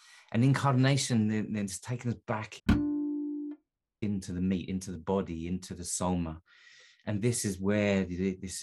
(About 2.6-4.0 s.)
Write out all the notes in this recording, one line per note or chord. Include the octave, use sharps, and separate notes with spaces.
D4 F4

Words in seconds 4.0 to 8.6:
into the meat, into the body, into the soma. And this is where the, this